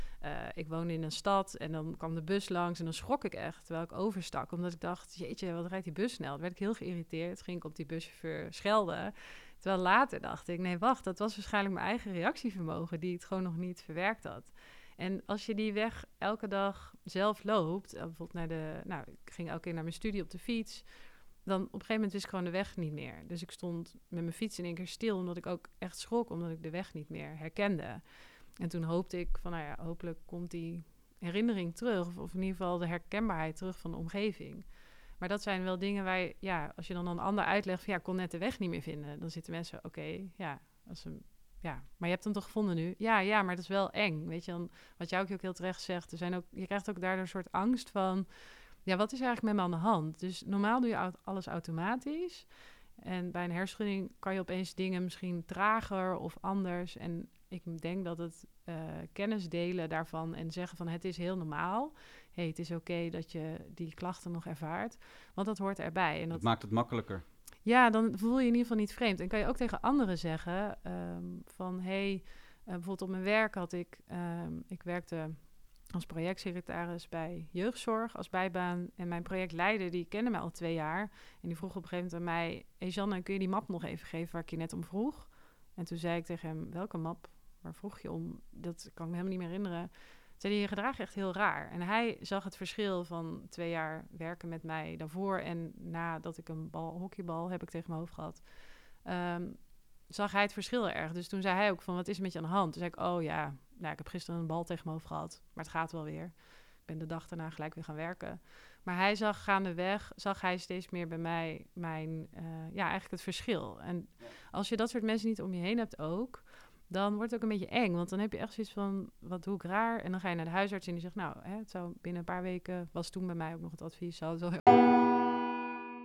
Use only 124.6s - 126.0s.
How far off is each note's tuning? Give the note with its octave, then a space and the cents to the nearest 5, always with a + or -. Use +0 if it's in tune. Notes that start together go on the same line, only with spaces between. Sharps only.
B3 -30 E4 +0 G4 +20